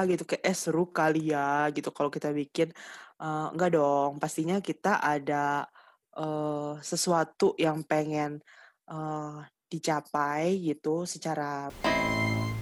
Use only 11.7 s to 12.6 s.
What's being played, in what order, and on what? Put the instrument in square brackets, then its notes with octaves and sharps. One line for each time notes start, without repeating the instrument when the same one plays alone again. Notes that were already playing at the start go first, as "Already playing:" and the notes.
[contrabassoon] A1 [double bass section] A2 [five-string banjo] C4 E4 D#5 [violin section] C6 C7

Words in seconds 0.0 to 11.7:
gitu kayak eh seru kali ya gitu. Kalau kita bikin uh, enggak dong. Pastinya kita ada uh, sesuatu yang pengen uh, dicapai gitu secara